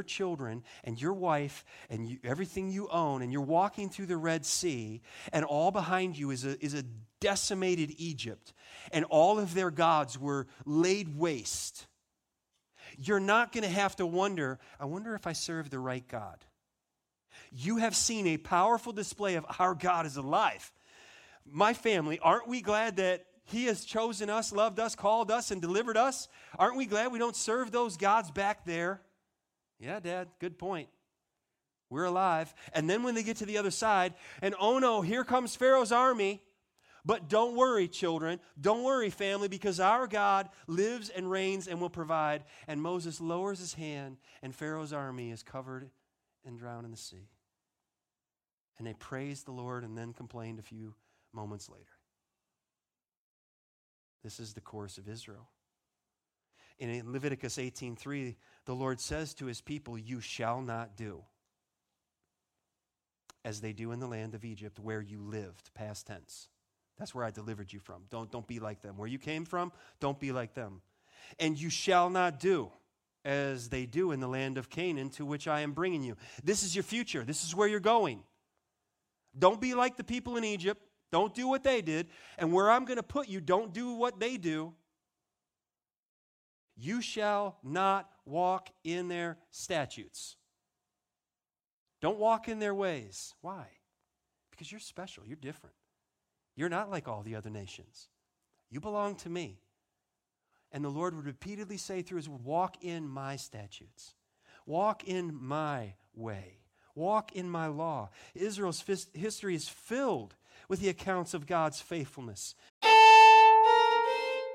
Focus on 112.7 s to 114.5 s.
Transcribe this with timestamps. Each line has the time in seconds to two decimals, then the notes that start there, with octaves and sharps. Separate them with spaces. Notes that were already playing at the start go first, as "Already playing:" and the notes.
112.83 A4
113.64 A#4
114.05 C5